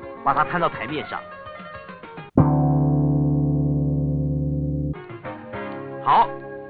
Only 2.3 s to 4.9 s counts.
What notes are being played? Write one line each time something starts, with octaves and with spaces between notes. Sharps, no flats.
D2 D3 E3 C4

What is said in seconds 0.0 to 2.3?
把它摊到台面上。